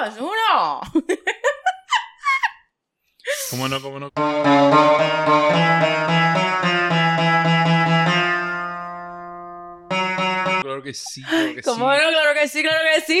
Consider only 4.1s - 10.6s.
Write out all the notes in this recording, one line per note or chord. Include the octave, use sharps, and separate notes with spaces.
D3
C#3
D3
D#3
D3
F3
E3
D#3
E3
F#3
F3
E3
E3
E3
E3
E3
F3
F#3
F#3
F#3